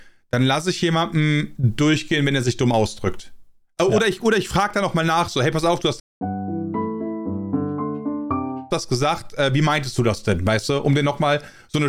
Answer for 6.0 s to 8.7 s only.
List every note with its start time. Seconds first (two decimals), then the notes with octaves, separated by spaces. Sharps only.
6.21 G2 F#5
6.48 E3
6.74 A3 B5
7.00 E4
7.26 G2
7.53 D3
7.78 A3 C6
8.05 D4
8.30 C3 D6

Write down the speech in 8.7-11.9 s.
das gesagt, äh, wie meintest du das denn, weißt du, um dir nochmal so eine